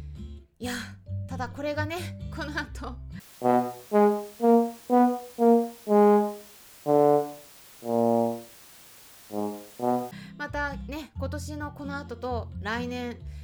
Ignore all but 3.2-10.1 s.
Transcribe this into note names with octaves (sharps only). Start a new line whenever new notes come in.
B2
G#3
A#3
B3
A#3
G#3
D3
A#2
G#2
B2